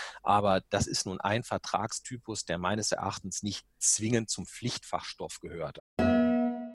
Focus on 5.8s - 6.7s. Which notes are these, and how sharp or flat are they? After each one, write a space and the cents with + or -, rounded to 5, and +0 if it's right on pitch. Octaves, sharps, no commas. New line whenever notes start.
B3 -40 E5 -30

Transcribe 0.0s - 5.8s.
aber das ist nun ein Vertragstypus, der meines Erachtens nicht zwingend zum Pflichtfachstoff gehört.